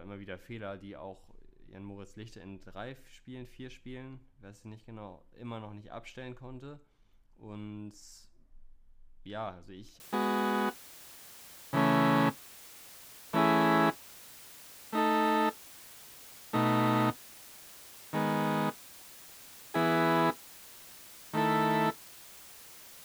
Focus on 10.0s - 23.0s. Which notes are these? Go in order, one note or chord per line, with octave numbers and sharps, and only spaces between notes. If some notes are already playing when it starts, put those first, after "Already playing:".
G#3 B3 F#4
C#3 E3 A3 C#4
E3 A3 C#4 E4 G#4
A3 D#4 A4
B2 A3 D#4
D#3 G#3 B3
E3 B3 E4 G#4
D#3 A3 E4 A4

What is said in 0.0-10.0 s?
immer wieder Fehler, die auch Jan Moritz Lichte in drei Spielen, vier Spielen, weiß ich nicht genau, immer noch nicht abstellen konnte. Und ja, also ich